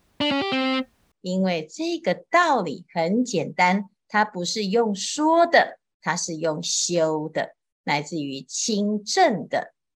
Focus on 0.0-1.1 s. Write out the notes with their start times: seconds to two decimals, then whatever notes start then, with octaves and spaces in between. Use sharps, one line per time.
0.21 D4
0.31 C#4
0.42 G4
0.52 C4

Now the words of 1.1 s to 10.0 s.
因为这个道理很简单，它不是用说的，它是用修的，来自于清正的。